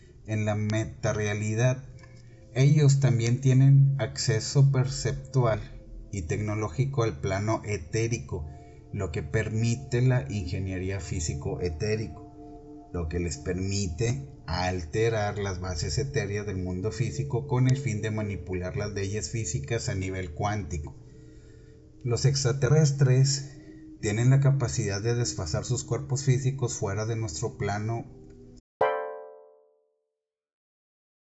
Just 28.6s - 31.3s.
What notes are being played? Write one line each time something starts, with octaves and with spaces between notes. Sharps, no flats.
A4 C5 D5 F5 G5 B5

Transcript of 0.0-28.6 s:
En la metarealidad, ellos también tienen acceso perceptual y tecnológico al plano etérico, lo que permite la ingeniería físico-etérico, lo que les permite alterar las bases etéreas del mundo físico con el fin de manipular las leyes físicas a nivel cuántico. Los extraterrestres tienen la capacidad de desfasar sus cuerpos físicos fuera de nuestro plano